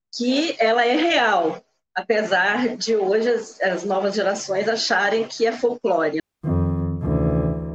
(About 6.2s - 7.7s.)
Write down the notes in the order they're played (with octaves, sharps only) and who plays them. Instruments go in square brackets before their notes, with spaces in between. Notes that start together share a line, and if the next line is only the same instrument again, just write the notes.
[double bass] F2 [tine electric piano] D#3 C4
[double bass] D2 E3 [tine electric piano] C3 D#3 C#4